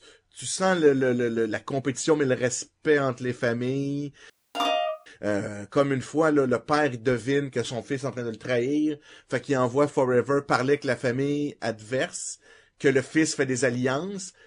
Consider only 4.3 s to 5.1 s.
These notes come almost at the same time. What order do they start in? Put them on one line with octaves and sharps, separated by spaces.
F5 D6 D#5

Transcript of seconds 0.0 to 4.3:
tu, sens le, le, le- la compétition, mais le respect entre les familles.